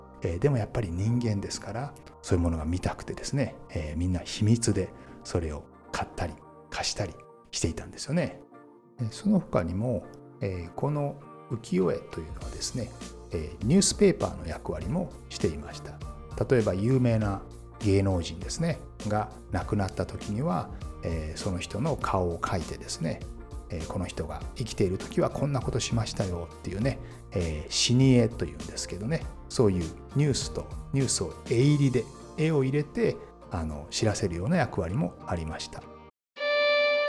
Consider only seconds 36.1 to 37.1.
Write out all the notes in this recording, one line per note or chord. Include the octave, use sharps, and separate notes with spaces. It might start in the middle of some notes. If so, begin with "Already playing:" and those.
D5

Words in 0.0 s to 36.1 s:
ええでもやっぱり人間ですからそういうものが見たくてですね、えみんな秘密でそれを買ったり貸したりしていたんですよね。その他にも、えこの浮世絵というのはですね、えニュースペーパーの役割もしていました。例えば有名な芸能人ですねが亡くなった時には、えその人の顔を描いてですねえこの人が生きている時はこんなことしましたよっていうね、えー、死に絵というんですけどねそういうニュースとニュースを絵入りで絵を入れてあの知らせるような役割もありました。